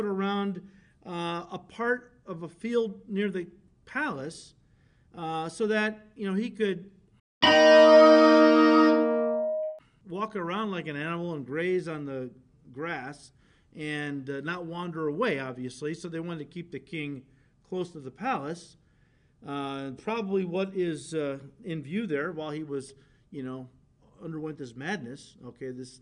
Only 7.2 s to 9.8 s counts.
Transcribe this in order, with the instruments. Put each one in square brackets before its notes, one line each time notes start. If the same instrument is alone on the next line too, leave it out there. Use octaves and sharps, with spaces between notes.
[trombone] A#3 [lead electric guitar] D#4 [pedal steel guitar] D#5 G5 B5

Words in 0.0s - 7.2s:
around uh, a part of a field near the palace uh, so that you know he could